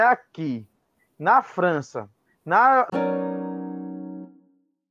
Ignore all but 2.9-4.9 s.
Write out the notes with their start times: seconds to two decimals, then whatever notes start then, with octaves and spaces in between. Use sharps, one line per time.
2.92 F#3 B3 C#4 D#4 A#4 D5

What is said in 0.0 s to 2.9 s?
aqui, na França, na,